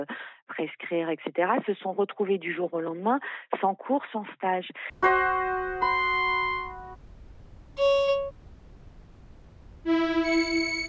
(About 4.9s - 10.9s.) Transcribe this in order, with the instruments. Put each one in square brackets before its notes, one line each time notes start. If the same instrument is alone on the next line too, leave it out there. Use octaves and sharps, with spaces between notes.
[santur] F#4 C5 D#5
[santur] B5 [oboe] C6
[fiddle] C#5
[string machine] E4
C#7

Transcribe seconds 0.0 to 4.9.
prescrire, etc., se sont retrouvés du jour au lendemain sans cours, sans stage.